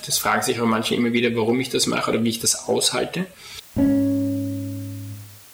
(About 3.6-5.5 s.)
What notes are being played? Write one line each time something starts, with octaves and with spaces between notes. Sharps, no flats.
G#2 C#4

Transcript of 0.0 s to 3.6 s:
Das fragen sich aber manche immer wieder, warum ich das mache oder wie ich das aushalte.